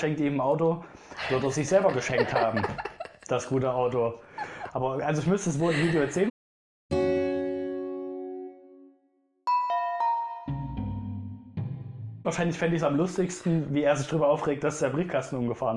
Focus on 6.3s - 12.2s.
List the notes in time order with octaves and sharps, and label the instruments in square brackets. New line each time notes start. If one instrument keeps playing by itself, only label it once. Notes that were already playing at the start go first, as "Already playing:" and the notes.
[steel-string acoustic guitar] C#4 F#4
[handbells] B5
F5
A#5
[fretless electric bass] A#1 C#3 C#4
G2 G#3 B3 C4
A2 C3 E3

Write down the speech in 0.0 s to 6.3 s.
schenkt ihm ein Auto, wird er sich selber geschenkt haben. Das gute Auto. Aber also ich müsste es wohl im Video erzählen.